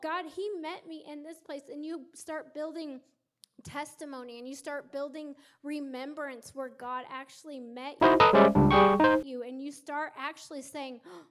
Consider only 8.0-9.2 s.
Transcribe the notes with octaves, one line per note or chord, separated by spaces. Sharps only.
D#4 E4 F#4 C5 D#5
A4 B4 D#5 A#5 D#6 E6
G3 G#3 C#4 C5 D5 E5
C#2 G3 D4
G3 G#4 G5 C#6
D#4 C5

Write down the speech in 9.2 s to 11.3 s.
you and you start actually saying